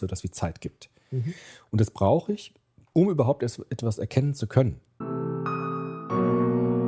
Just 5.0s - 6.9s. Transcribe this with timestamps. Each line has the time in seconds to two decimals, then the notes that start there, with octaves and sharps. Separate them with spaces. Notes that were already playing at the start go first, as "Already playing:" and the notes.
Already playing: C3 E3 A3 E6
5.46 D#6
6.10 B2 F#3 A#3 C#6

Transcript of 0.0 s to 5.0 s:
so etwas wie Zeit gibt. Mhm. Und das brauche ich, um überhaupt etwas erkennen zu können.